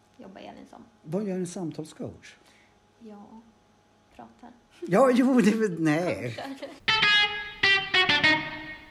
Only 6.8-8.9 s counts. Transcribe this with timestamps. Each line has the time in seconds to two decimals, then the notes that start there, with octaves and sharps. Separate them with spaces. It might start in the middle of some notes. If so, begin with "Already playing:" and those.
6.89 A4
7.03 G#4
7.64 G4
7.95 F#4
8.10 D4
8.24 D#4